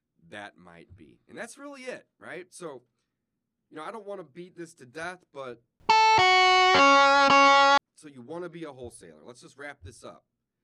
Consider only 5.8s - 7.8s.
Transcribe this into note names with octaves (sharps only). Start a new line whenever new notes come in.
A4
F#4
C#4
C#4